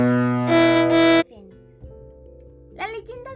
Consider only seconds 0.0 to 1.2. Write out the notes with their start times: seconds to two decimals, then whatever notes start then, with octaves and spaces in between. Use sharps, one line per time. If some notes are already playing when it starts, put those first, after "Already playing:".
Already playing: B2
0.48 E4
0.91 E4